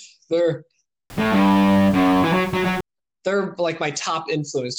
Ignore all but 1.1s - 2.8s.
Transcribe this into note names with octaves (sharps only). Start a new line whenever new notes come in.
A2
G2
F#2
E3
F#3
F#3
F#3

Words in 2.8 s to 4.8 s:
they're like my top influence.